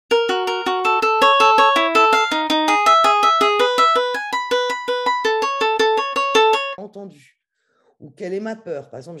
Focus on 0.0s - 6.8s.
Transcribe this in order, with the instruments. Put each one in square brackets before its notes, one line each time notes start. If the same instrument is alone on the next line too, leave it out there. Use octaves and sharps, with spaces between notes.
[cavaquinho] A#4
F#4
A#4
F#4
A4
A4
C#5
A4
C#5
E4
A4
F5
D#4
D#4
G#4
E5
G#4
E5
G#4
B4
E5
B4
G#5
B5
B4
B5
B4
B5
A4
C#5
A4
A4
C#5
C#5
A4
C#5